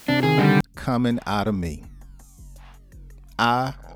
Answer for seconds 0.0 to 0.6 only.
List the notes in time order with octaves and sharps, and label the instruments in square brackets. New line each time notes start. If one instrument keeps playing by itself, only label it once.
[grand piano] C3 [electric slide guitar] D4
[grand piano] D#3 [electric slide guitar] G#4
[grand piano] D3 [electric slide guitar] G3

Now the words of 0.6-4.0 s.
coming out of me. I